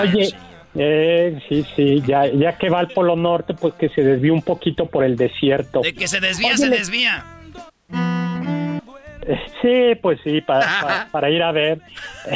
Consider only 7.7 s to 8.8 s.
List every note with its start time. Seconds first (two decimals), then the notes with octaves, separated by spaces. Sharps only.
7.91 F3 B3
8.44 E3 D4